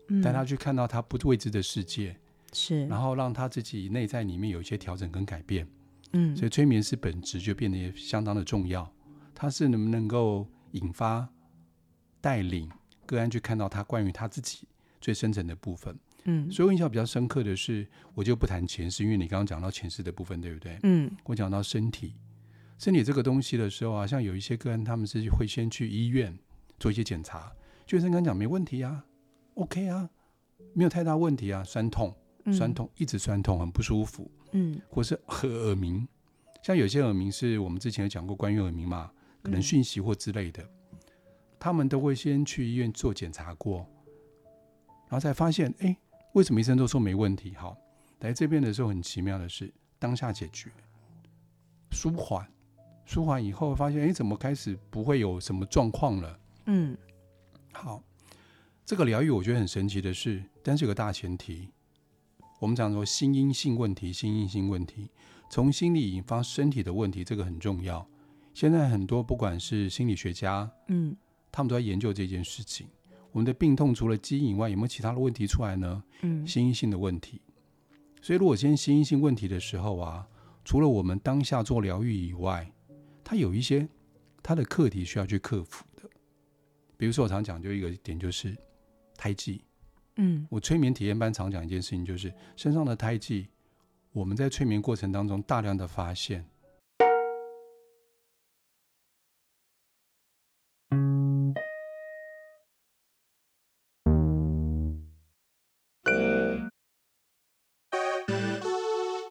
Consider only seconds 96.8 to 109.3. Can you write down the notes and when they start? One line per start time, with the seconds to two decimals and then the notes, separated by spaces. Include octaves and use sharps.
97.00 A#4 F#5
100.92 C#3
101.56 D#5
104.06 D#2
106.06 C2 F#3 G#3 A#3 F#6 D7
107.92 F#4 C#5 D#5 G5
108.28 A2 G3 F#6 G6 A6 E7
108.61 F#4 A4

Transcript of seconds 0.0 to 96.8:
带他去看到他不未知的世界，是，然后让他自己内在里面有一些调整跟改变。嗯，所以催眠师本质就变得也相当的重要。他是能不能够引发带领？个案去看到他关于他自己最深层的部分，嗯，所以我印象比较深刻的是，我就不谈前世，因为你刚刚讲到前世的部分，对不对？嗯，我讲到身体，身体这个东西的时候啊，像有一些个案，他们是会先去医院做一些检查，医生刚讲没问题啊，OK 啊，没有太大问题啊，酸痛，酸痛，一直酸痛，很不舒服，嗯，或是和耳鸣，像有些耳鸣是我们之前有讲过关于耳鸣嘛，可能讯息或之类的。他们都会先去医院做检查过，然后才发现，哎，为什么医生都说没问题？好，来这边的时候很奇妙的是，当下解决，舒缓，舒缓以后发现，哎，怎么开始不会有什么状况了？嗯，好，这个疗愈我觉得很神奇的是，但是有个大前提，我们讲说心因性问题，心因性问题，从心理引发身体的问题，这个很重要。现在很多不管是心理学家，嗯。他们都在研究这件事情。我们的病痛除了基因以外，有没有其他的问题出来呢？嗯，心因性的问题。所以，如果今天心因性问题的时候啊，除了我们当下做疗愈以外，它有一些它的课题需要去克服的。比如说，我常讲就一个点，就是胎记。嗯，我催眠体验班常讲一件事情，就是身上的胎记，我们在催眠过程当中大量的发现